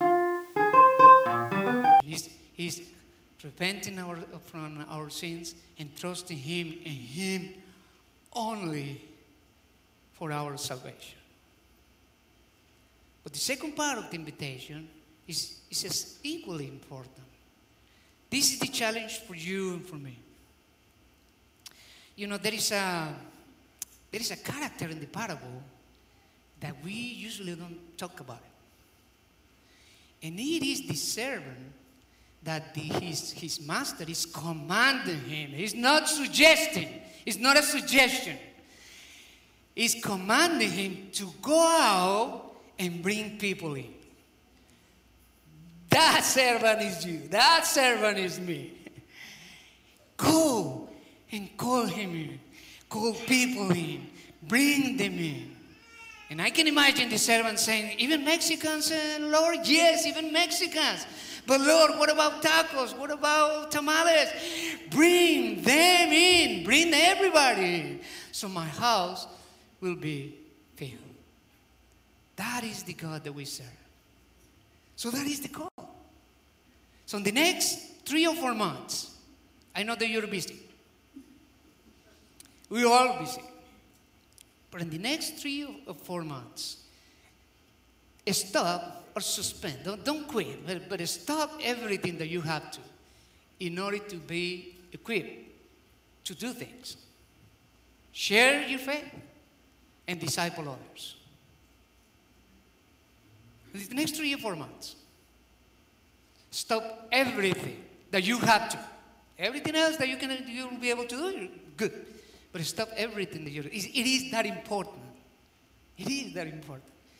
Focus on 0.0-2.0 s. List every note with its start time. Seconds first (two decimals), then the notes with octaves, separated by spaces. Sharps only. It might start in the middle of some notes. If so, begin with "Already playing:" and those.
0.01 F4
0.56 G#4
0.73 C5
0.99 C5
1.26 A#2
1.51 G3
1.66 B3
1.84 G5